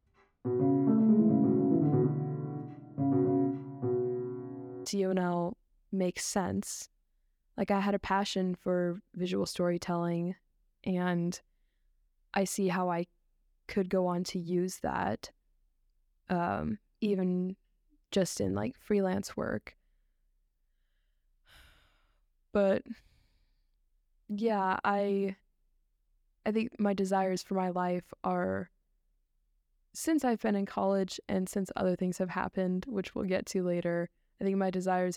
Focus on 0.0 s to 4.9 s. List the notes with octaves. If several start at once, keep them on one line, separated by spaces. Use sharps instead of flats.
B2
C#3
A3
A3
G#3
E3
C#3
B2
C#3
E3
D3
B2
B2
C#3
B2
C#3
B2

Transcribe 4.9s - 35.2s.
to UNL makes sense. Like I had a passion for visual storytelling, and I see how I could go on to use that, um, even just in like freelance work. But yeah, I I think my desires for my life are since I've been in college and since other things have happened, which we'll get to later, I think my desires